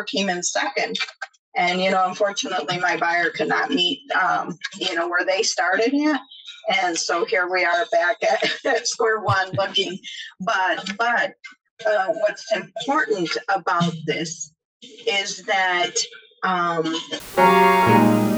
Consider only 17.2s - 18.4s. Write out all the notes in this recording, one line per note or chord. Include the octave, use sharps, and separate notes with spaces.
F#3 G4 C#5 F5 G#5 A#5 C#6
A#2 G3 G#3 A#3 D#4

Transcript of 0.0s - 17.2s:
came in second. And you know, unfortunately, my buyer could not meet, um, you know, where they started at. And so here we are back at, square one looking. But but uh, what's important about this is that um,